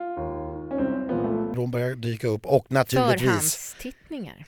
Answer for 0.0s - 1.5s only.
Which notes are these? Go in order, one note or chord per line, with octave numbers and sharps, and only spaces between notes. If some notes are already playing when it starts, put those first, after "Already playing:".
Already playing: F4
D#2
D#3
C#4
C2 C4
A#2 F3 B3
A3